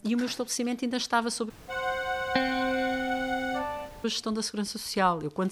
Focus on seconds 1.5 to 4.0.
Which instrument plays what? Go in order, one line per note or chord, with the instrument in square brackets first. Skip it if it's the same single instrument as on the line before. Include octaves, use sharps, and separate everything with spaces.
[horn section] C5 [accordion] F#5
[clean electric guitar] C4
[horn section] D5 A5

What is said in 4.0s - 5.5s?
a gestão da Segurança Social. Eu, quando